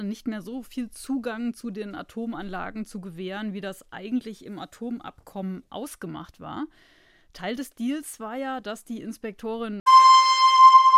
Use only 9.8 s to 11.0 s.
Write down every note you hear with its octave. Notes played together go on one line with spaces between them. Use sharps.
C6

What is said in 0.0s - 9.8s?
nicht mehr so viel Zugang zu den Atomanlagen zu gewähren, wie das eigentlich im Atomabkommen ausgemacht war. Teil des Deals war ja, dass die Inspektorinnen